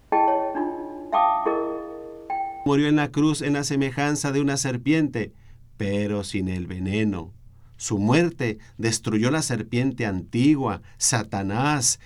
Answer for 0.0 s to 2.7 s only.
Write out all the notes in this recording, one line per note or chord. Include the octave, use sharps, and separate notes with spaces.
E4 G#4 D#5 G5 A5
C#5
D4 D#4 F4
E5 F5 G5 A5 D6 D#6
E4 G#4 A#4 D#5
G5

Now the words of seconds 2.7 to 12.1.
murió en la cruz en la semejanza de una serpiente, pero sin el veneno. Su muerte destruyó la serpiente antigua, Satanás